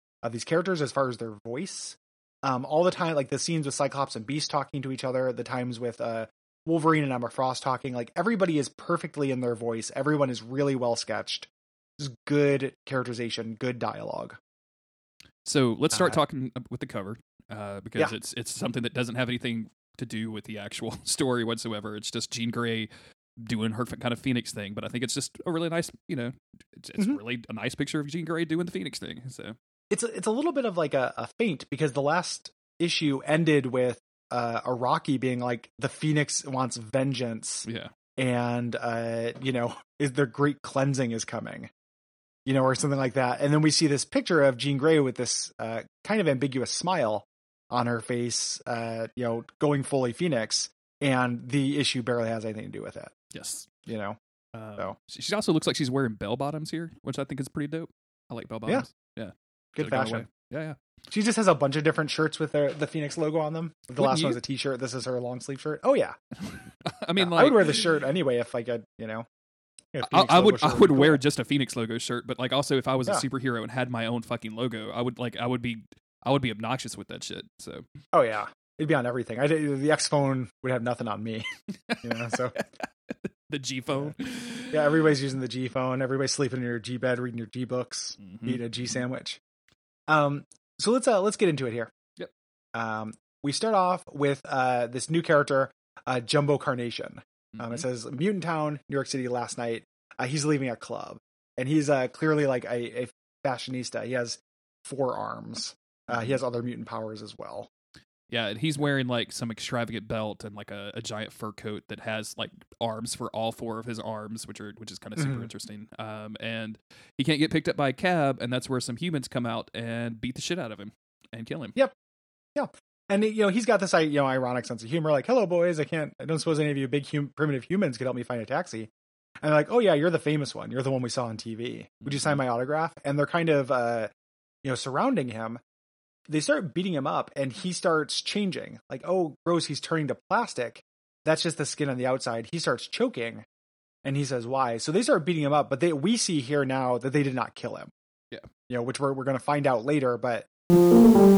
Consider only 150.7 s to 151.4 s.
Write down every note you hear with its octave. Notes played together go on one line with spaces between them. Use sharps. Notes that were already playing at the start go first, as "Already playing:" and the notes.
Already playing: F3
A#3
A3
G3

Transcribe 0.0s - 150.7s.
of these characters as far as their voice. Um, all the time, like the scenes with Cyclops and Beast talking to each other, the times with uh, Wolverine and Emma Frost talking, like everybody is perfectly in their voice. Everyone is really well sketched. Just good characterization, good dialogue. So let's start Uh, talking with the cover uh, because Yeah. it's it's something that doesn't have anything to do with the actual story whatsoever. It's just Jean Grey doing her kind of Phoenix thing, but I think it's just a really nice, you know, it's, it's Mhm. really a nice picture of Jean Grey doing the Phoenix thing. So it's a, it's a little bit of like a, a feint because the last issue ended with uh, Iraqi being like the Phoenix wants vengeance yeah, and uh, you know is their great cleansing is coming, you know, or something like that. And then we see this picture of Jean Grey with this uh, kind of ambiguous smile on her face, uh, you know, going fully Phoenix, and the issue barely has anything to do with it, yes. you know. Um, So. she she also looks like she's wearing bell bottoms here, which I think is pretty dope. I like bell bottoms. Yeah, yeah. Good Should've fashion. Yeah, yeah. She just has a bunch of different shirts with the the Phoenix logo on them. The Wouldn't last you? one's a t-shirt. This is her long sleeve shirt. Oh yeah, I mean, Yeah, like, I would wear the shirt anyway if I could, you know. a I, Phoenix I would I be would cool. wear just a Phoenix logo shirt, but like also if I was a superhero and had my own fucking logo, I would like I would be I would be obnoxious with that shit. So Oh yeah, it'd be on everything. I did, the X phone would have nothing on me, you know. So the G phone. yeah, everybody's using the G phone. Everybody's sleeping in your G bed, reading your G books, Mhm. eating a G sandwich. Um, so let's uh let's get into it here. Yep. Um, we start off with uh this new character, uh, Jumbo Carnation. Um, Mhm. it says Mutant Town, New York City last night. Uh, he's leaving a club, and he's uh, clearly like a, a fashionista. He has four arms. Uh, he has other mutant powers as well. Yeah, and he's wearing like some extravagant belt and like a, a giant fur coat that has like arms for all four of his arms, which are which is kind of super Mhm. interesting. Um, and he can't get picked up by a cab, and that's where some humans come out and beat the shit out of him and kill him. Yep. Yeah. And you know he's got this you know ironic sense of humor, like "Hello, boys. I can't. I don't suppose any of you big hum- primitive humans could help me find a taxi." And they're like, "Oh yeah, you're the famous one. You're the one we saw on TV. Would you sign my autograph?" And they're kind of uh, you know surrounding him. They start beating him up, and he starts changing. Like, oh, gross, he's turning to plastic. That's just the skin on the outside. He starts choking, and he says, "Why?" So they start beating him up, but they we see here now that they did not kill him. Yeah. you know, which we're we're going to find out later, but